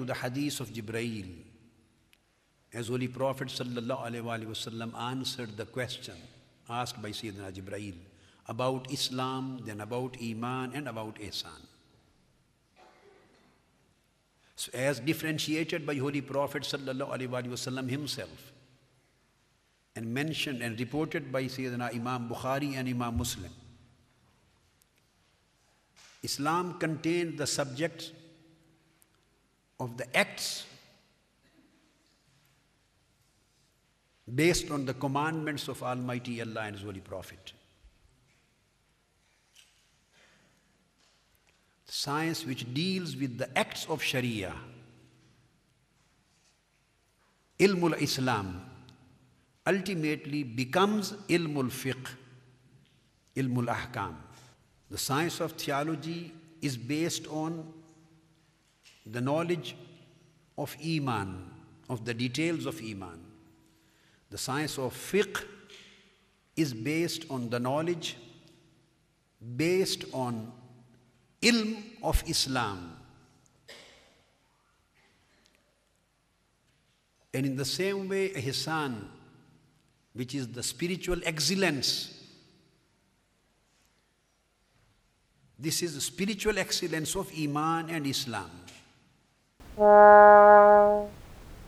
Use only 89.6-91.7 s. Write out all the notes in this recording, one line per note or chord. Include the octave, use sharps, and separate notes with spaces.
G#3